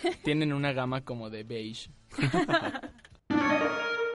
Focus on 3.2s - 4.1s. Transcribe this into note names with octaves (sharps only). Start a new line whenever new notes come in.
D4
C#5
D#5
A#4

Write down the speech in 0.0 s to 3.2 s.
tienen una gama como de beige.